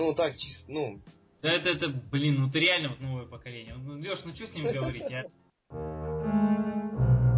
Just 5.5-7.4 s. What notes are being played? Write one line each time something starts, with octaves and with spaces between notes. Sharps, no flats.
D#2
G#3 A3
B1 C3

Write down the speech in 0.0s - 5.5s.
Ну, так, чисто, ну... Да это, это, блин, ну ты реально вот новое поколение. Ну, Леш, ну что с ним говорить, а?